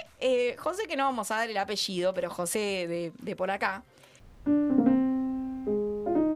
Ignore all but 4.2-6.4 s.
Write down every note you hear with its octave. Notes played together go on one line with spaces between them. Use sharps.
D4
C4
A#3
C4
G#3
F4
D#4